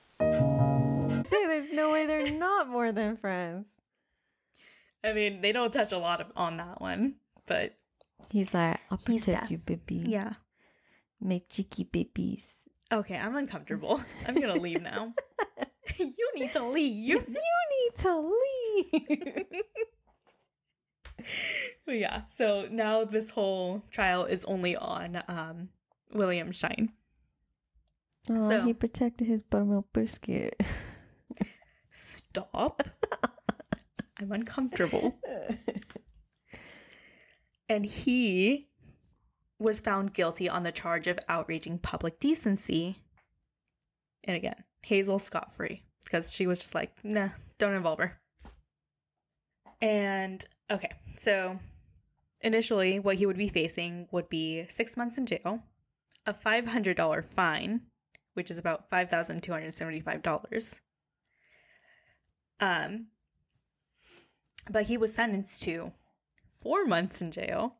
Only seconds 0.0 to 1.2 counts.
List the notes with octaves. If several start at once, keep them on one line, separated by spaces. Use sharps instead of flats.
D#2 D#5
C#3
C#3
C#3
F#1